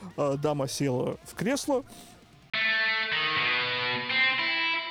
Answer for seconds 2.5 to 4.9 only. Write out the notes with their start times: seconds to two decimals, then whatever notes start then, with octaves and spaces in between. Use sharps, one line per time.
2.55 A3
3.12 D#3
3.37 B2
4.10 C4
4.39 E4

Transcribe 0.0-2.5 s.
А, дама села в кресло,